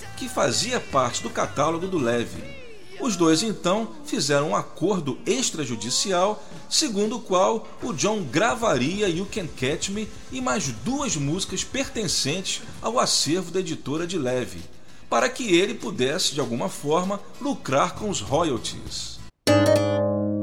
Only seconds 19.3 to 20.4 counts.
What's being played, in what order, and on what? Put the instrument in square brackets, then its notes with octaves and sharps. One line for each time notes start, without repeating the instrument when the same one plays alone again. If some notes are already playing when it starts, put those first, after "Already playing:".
[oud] G#2 [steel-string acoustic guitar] D4
[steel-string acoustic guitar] D#4
D4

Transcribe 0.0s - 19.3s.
que fazia parte do catálogo do Levy. Os dois então fizeram um acordo extrajudicial, segundo o qual o John gravaria You Can Catch Me e mais duas músicas pertencentes ao acervo da editora de Levy, para que ele pudesse de alguma forma lucrar com os royalties.